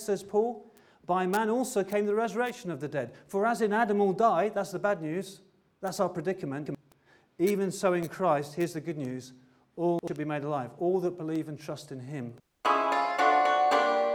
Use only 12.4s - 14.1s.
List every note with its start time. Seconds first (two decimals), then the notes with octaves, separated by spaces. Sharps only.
12.65 F3 G#3 C#4 E4
12.92 F4
13.18 F3 A3 D4 F4 F#4
13.45 F#4
13.71 G3 A#3 D4 F4 G4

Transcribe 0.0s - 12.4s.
says Paul, by man also came the resurrection of the dead. For as in Adam all die, that's the bad news, that's our predicament. Even so in Christ, here's the good news all should be made alive. All that believe and trust in him